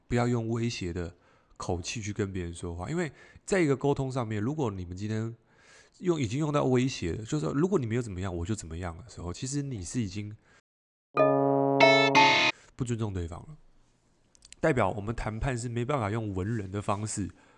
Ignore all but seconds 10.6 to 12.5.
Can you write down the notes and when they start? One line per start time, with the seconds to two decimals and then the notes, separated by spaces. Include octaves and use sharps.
11.17 C#3 A4 D#5
11.81 A4 E5 A#5
12.15 D#4 F4 A5 C#6